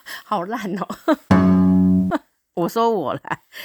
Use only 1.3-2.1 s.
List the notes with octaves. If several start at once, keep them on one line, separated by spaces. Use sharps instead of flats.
F#2